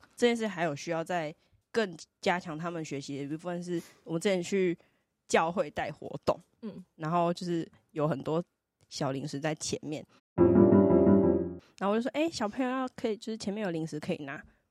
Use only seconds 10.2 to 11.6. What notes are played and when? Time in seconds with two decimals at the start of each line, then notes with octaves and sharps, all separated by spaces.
10.37 F2 A2 G3 C#4 E4
10.55 G2 A#2
10.72 G2
10.90 F2
11.06 G2
11.23 F2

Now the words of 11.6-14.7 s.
然后我就说：“哎、欸，小朋友要可以，就是前面有零食可以拿，